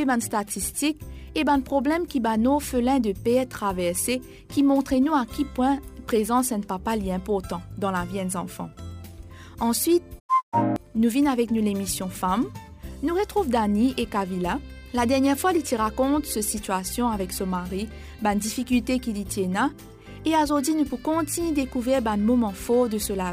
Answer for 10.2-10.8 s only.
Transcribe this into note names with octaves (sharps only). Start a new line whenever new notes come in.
C6
A#2 G#3 C4 D#4 A#5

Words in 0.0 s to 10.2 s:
de statistiques et de problèmes qui ban nos felins de paix traversés, qui montrent nous à quel point présence un papa est important dans la vie des enfants. Ensuite,